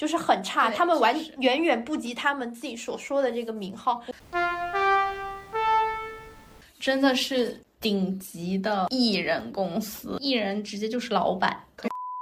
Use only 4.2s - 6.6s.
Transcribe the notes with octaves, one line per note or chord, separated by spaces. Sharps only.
F4
G4
A4